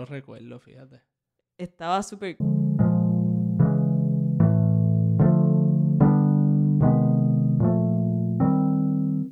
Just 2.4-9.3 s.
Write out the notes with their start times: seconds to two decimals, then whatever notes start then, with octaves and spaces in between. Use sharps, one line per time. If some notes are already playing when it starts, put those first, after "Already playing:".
Already playing: D3 F3 G#3
2.79 A#2 F3 G#3
3.59 C#3 E3 G#3
4.40 A2 E3 A3
5.19 D3 F3 A3
6.00 D3 G3 B3 D4
6.81 C3 D#3 G#3 B3
7.60 A#2 F3 A3
8.40 D#3 G3 C4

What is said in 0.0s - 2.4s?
recuerdo, fíjate. Estaba súper